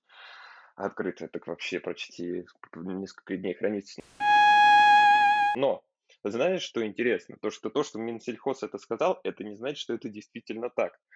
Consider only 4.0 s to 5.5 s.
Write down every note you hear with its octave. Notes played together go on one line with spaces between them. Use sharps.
G#5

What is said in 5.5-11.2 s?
Но знаешь, что интересно? То, что то, что Минсельхоз это сказал, это не значит, что это действительно так.